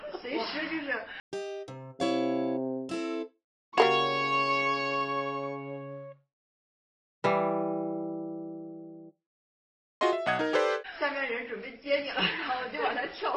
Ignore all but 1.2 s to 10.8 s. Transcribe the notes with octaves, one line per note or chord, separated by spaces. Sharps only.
G4 D#5
C3
C3 E4 C#5 F5
C4 E4 A4
C#3 G3 A#3 F#4 C#5 C#6
E3 G3
F4 F#4 G#4 D#5 C6
E5
B1 D#5 F#5 D#6 G#6
D#4 A#4
G4 A4 B4 C5 D5